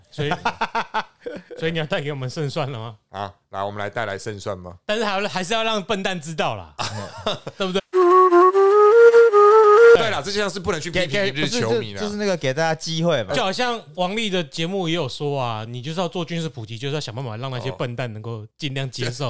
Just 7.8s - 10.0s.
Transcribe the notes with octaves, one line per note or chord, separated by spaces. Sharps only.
F#4
F4
F#4
F4
F#4
G4
G#4
A#4
A#4
G#4
A4
G#4
A#4